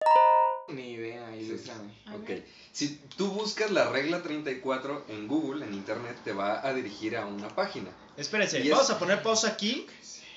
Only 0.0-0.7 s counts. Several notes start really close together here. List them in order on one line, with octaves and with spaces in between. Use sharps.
D#5 A#5 B5 C5